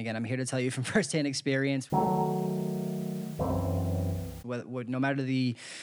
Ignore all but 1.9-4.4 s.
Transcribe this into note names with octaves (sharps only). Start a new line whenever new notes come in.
D#3 F#3 A3
B1 F#2 E3 C4